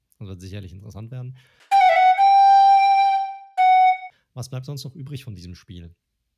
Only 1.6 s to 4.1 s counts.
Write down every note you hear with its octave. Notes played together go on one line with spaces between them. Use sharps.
G5
F#5
E5
F#5
G5
F#5